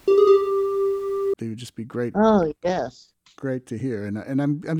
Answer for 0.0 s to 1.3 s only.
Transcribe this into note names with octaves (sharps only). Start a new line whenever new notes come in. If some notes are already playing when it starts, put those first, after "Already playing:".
G4
G#4
G4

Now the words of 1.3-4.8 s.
they would just be great. Oh yes, great to hear, and and I'm I'm